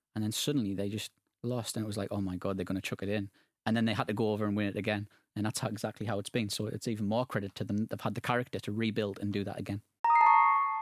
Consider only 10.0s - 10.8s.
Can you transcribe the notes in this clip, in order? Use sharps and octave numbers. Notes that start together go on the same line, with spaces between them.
A#5
D#6
C7
A5
C#6